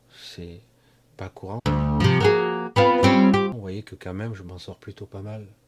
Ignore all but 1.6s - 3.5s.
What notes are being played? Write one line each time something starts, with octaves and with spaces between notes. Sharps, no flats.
D2
C3 F3
A#3 F#4 G#4
B3 C4 F4
G3 C4 C#4
G4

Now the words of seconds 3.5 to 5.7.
Vous voyez que quand même, je m'en sors plutôt pas mal,